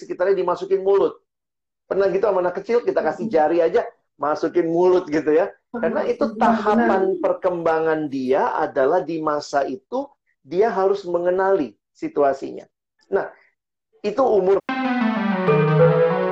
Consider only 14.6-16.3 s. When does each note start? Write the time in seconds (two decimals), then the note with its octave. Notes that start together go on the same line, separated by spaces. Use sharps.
14.69 C4
14.85 B3
15.01 A3
15.16 G3
15.32 F#3
15.47 D#3 A4
15.68 D#3
15.79 B4
15.89 E3
16.10 F#3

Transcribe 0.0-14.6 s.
sekitarnya dimasukin mulut. Pernah gitu sama anak kecil kita kasih jari aja masukin mulut gitu ya. Karena itu tahapan perkembangan dia adalah di masa itu dia harus mengenali situasinya. Nah, itu umur